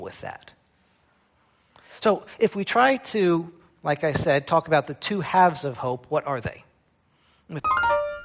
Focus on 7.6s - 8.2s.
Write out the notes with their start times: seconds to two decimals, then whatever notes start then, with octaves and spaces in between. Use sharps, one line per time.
7.64 D#6
7.71 C6
7.77 F6
7.83 A#5
7.89 D5